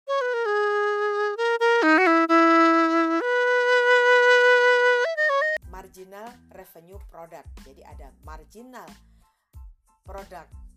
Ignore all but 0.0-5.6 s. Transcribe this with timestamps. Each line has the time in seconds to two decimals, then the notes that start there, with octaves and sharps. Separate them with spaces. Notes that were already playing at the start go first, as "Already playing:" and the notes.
0.08 C#5
0.21 B4
0.34 A#4
0.46 G#4
1.37 A#4
1.60 A#4
1.83 D#4
1.98 F#4
2.07 E4
2.29 E4
3.21 B4
5.05 E5
5.16 D#5
5.30 C#5
5.42 D#5